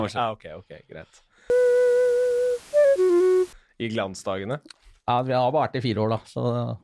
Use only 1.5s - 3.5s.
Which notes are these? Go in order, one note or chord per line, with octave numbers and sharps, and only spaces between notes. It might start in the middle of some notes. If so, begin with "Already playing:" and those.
Already playing: B4
D5
C#5
F#4
F4
F#4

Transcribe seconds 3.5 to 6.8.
I glansdagene. Ja, vi har bare vært i fire år, da, så